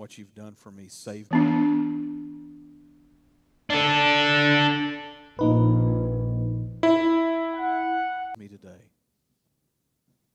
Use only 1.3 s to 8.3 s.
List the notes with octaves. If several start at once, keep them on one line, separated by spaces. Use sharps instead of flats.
E3 B3 D4
D4 A4
A#1 A#3 D#4 B4
E4
F#5